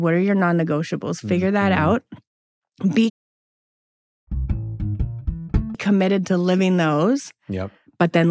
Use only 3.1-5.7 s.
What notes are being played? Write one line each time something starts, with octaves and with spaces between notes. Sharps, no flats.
C2
A1
G#2
A#2
E3
A3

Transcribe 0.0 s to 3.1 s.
What are your non negotiables? Figure mm-hmm. that out. Be